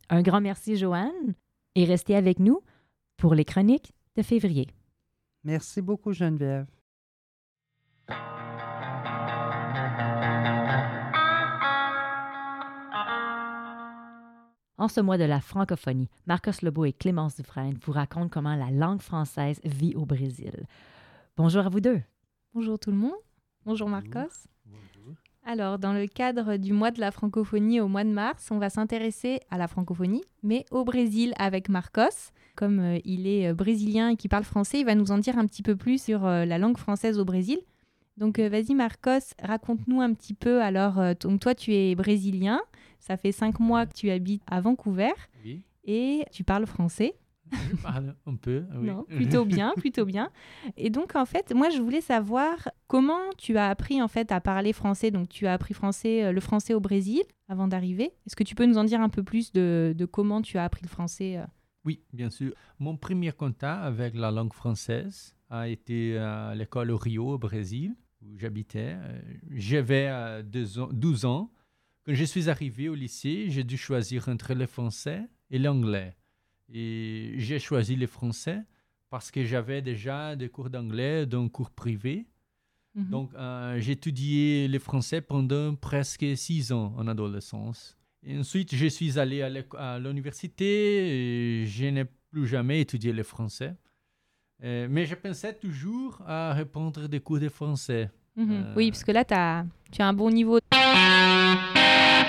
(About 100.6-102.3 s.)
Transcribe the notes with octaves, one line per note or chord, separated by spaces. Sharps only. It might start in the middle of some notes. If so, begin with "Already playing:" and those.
C4
F#3
C4 D#4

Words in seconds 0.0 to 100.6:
Un grand merci, Joanne, et restez avec nous pour les chroniques de février. Merci beaucoup, Geneviève. En ce mois de la francophonie, Marcos Lebeau et Clémence Dufresne vous racontent comment la langue française vit au Brésil. Bonjour à vous deux. Bonjour tout le monde. Bonjour Marcos. Alors, dans le cadre du mois de la francophonie au mois de mars, on va s'intéresser à la francophonie, mais au Brésil avec Marcos. Comme euh, il est euh, brésilien et qui parle français, il va nous en dire un petit peu plus sur euh, la langue française au Brésil. Donc, vas-y Marcos, raconte-nous un petit peu. Alors, donc, toi, tu es brésilien. Ça fait cinq mois que tu habites à Vancouver. Oui. Et tu parles français. Je parle un peu, oui. Non, plutôt bien, plutôt bien. Et donc, en fait, moi, je voulais savoir comment tu as appris, en fait, à parler français. Donc, tu as appris français, euh, le français au Brésil avant d'arriver. Est-ce que tu peux nous en dire un peu plus de, de comment tu as appris le français euh? Oui, bien sûr. Mon premier contact avec la langue française a été à l'école Rio, au Brésil, où j'habitais. Euh, J'avais 12 ans. Quand je suis arrivé au lycée, j'ai dû choisir entre le français et l'anglais. Et j'ai choisi le français parce que j'avais déjà des cours d'anglais dans un cours privé. Mhm. Donc, euh, j'ai étudié le français pendant presque six ans en adolescence. Et ensuite, je suis allé à l'université et je n'ai plus jamais étudié le français. Euh, mais je pensais toujours à répondre des cours de français. Mhm. Euh, Oui, parce que là, as, tu as un bon niveau.